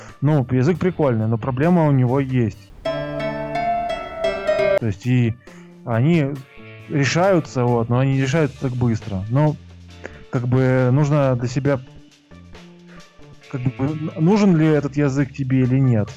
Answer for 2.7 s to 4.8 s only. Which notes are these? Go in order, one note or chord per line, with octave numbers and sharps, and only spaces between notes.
D3 E5
A3 E5
A3 F5
F#3 E5
G3 E5
D#5
G3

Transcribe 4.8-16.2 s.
То есть и они решаются, вот, но они решаются так быстро. Но как бы нужно для себя как бы, нужен ли этот язык тебе или нет?